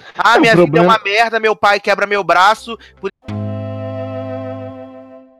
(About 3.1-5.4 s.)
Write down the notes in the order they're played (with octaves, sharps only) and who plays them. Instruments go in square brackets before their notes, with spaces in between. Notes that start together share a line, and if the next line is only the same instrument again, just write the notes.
[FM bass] G#2 [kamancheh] C4 E5